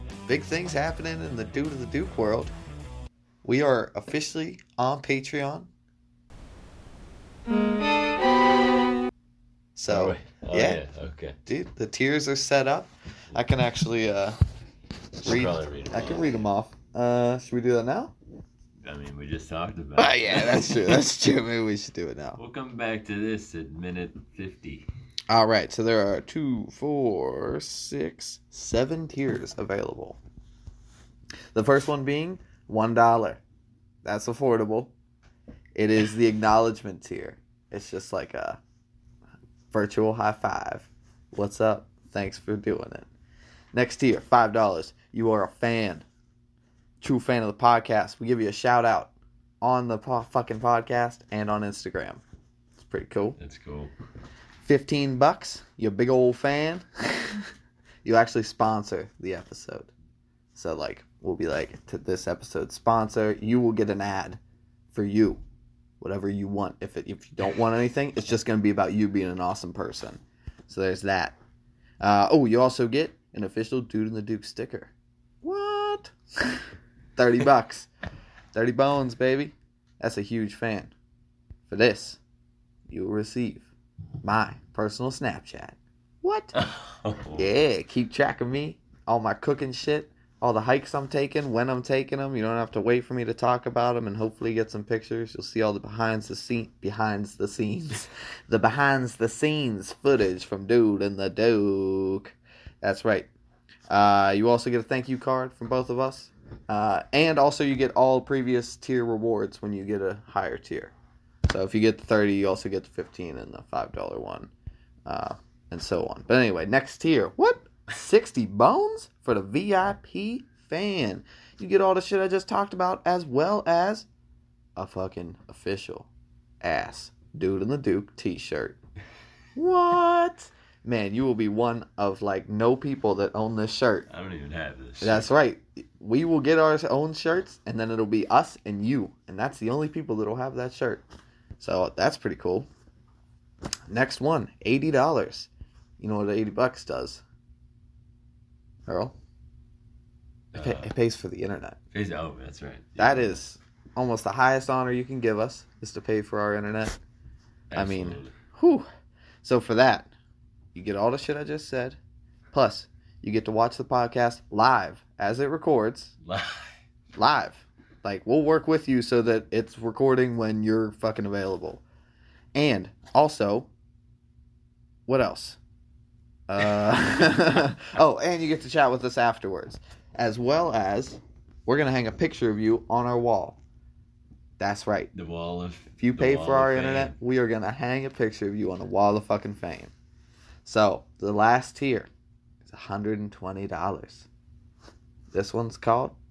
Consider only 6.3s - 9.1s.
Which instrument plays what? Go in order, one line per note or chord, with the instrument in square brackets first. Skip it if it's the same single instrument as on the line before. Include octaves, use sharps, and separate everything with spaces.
[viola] G#3 A#3
[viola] D4 [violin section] A4 D#6
[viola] B3 F#4 [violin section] G4 C5 B5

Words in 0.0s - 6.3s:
big things happening in the Dude of the Duke world. We are officially on Patreon.